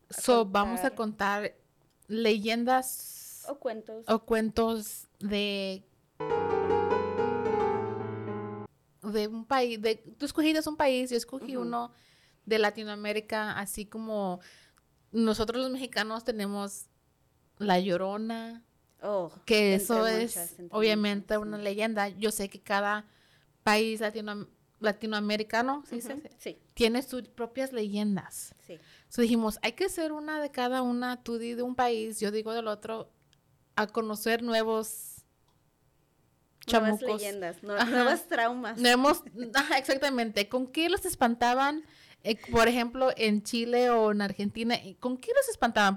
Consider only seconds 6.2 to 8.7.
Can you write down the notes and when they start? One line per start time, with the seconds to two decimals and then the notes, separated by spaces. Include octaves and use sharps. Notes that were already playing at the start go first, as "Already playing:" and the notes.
Already playing: D#3 A4 B4
6.30 G#4 A#4
6.36 F#2
6.50 G4 A4
6.63 F#2
6.70 G#4 A#4
6.90 G#3 A4 B4
7.17 B2 G#4 A#4
7.45 G#3 A4
7.52 G#4
7.60 G4 A4
7.73 A2
8.00 A2
8.27 G#3